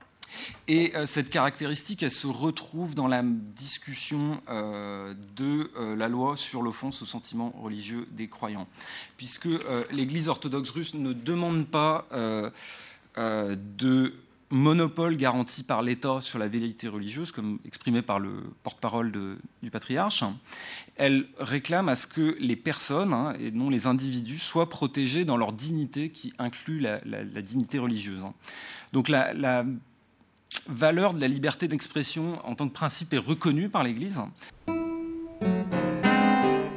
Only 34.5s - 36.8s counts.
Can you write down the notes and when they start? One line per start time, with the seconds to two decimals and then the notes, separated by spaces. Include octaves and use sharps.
34.68 E4
35.41 F#3 A3
35.72 D#2 C#3 F3
36.03 G#3 B3 C4 D4 D#5
36.42 D3 G4 D#5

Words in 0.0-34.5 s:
Et euh, cette caractéristique, elle se retrouve dans la discussion euh, de euh, la loi sur l'offense aux sentiments religieux des croyants, puisque l'Église orthodoxe russe ne demande pas de monopole garanti par l'État sur la vérité religieuse, comme exprimé par le porte-parole du patriarche. Elle réclame à ce que les personnes, hein, et non les individus, soient protégés dans leur dignité qui inclut la, dignité religieuse. Donc la valeur de la liberté d'expression en tant que principe est reconnue par l'Église,